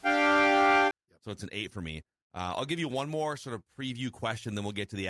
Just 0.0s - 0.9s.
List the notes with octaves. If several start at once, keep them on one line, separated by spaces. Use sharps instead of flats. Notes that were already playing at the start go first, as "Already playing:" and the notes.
D4 G4 F5 G5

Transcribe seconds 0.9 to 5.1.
Yep. So it's an eight for me. Uh, I'll give you one more sort of preview question, then we'll get to the